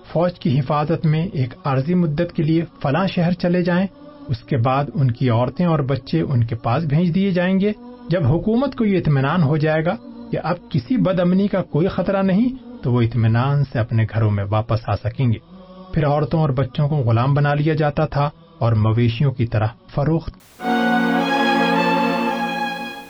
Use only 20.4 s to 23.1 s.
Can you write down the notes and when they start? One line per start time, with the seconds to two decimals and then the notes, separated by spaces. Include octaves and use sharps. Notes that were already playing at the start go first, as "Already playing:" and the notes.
20.63 F3 A#3 C#4 F#5
21.19 G#5
21.75 A5
22.31 G#5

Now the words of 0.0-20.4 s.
فوج کی حفاظت میں ایک عارضی مدت کے لیے فلاں شہر چلے جائیں۔ اس کے بعد ان کی عورتیں اور بچے ان کے پاس بھیج دیے جائیں گے۔ جب حکومت کو یہ اطمینان ہو جائے گا کہ اب کسی بد امنی کا کوئی خطرہ نہیں، تو وہ اطمینان سے اپنے گھروں میں واپس آ سکیں گے۔ پھر عورتوں اور بچوں کو غلام بنا لیا جاتا تھا اور مویشیوں کی طرح فروخت